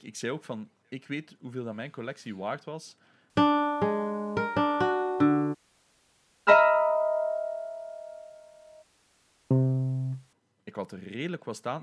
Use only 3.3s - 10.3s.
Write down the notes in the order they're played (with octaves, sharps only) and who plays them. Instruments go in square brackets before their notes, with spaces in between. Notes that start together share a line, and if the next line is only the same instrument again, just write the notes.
[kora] D4
G#3
A#4
D4
F#4
D3
[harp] D#5 E5 A#5 B5 E6 F6
[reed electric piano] C3